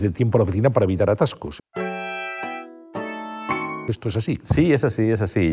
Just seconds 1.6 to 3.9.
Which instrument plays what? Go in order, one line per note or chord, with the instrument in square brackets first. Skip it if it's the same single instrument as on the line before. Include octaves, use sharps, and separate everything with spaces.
[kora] F#3 [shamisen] A4 C#5 [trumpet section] E5 G5
[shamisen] B3 [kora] E4
[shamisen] F#3 G3 D4 [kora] A3 D#4 [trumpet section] A4
[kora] D#3 F#4 [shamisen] C4 C#4 G5 [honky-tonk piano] C6 C#6 C#7